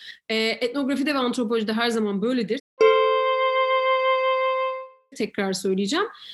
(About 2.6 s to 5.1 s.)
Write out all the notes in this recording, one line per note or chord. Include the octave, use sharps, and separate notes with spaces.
A4 C5